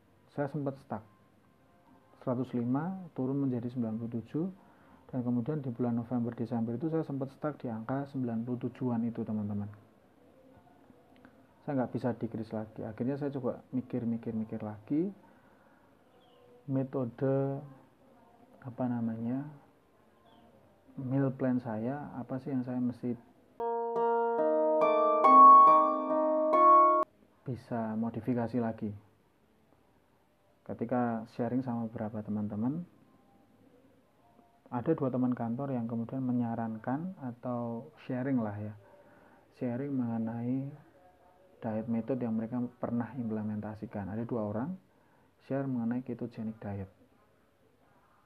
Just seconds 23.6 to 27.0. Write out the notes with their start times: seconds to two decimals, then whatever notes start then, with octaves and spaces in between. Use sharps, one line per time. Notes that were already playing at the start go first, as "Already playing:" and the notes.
Already playing: A#3
23.96 A#3
24.38 D#4
24.81 A3 D6
25.24 C4 C#6
25.67 D#4 D6
26.10 D#4
26.53 F4 C#6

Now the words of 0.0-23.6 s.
saya sempat stuck. 105 turun menjadi 97 dan kemudian di bulan November Desember itu saya sempat stuck di angka 97an itu teman-teman. Saya nggak bisa decrease lagi. Akhirnya saya coba mikir-mikir-mikir lagi. Metode apa namanya meal plan saya apa sih yang saya mesti